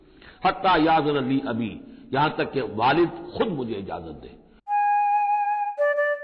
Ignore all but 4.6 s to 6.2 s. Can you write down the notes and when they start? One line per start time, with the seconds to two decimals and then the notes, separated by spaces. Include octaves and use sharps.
4.68 G#5
5.78 D5
5.96 D5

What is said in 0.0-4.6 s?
हत्ता याद अली अभी यहाँ तक कि वालिद खुद मुझे इजाज़त दे।